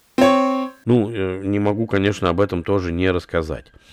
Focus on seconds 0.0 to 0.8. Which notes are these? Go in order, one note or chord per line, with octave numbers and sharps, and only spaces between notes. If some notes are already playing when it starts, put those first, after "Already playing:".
C4 C#5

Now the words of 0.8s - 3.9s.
Ну, э, не могу, конечно, об этом тоже не рассказать.